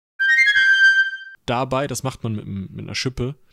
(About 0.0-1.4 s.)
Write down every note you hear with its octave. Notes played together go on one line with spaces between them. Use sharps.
G6
A#6
C7
G#6
G6